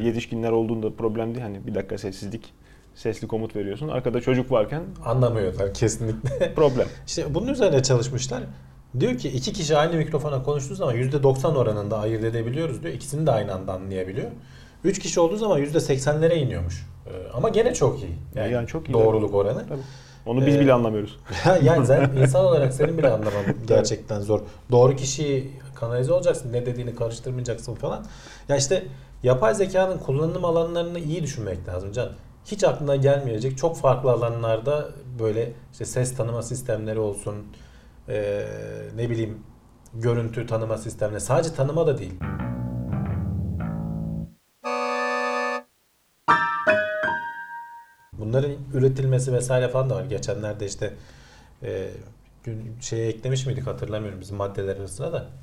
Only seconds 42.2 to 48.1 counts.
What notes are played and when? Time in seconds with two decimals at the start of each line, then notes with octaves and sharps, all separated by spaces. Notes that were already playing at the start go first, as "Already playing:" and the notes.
42.21 D2 G2
42.39 B1 A#2
42.91 B1 G#2 D3 G3
43.09 E2 G2 A#2 D#3
43.58 A1 D2
44.65 B3 C#5 D5 A5 D#6
46.28 A#5 D6 E6 G6 A6
46.67 D#5 F#6 G#6 D#7
47.03 A#5 G6